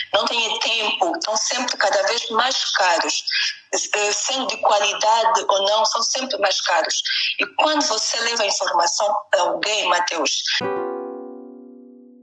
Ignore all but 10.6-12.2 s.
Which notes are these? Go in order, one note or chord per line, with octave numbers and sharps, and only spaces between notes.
B3 C#4 G4
F4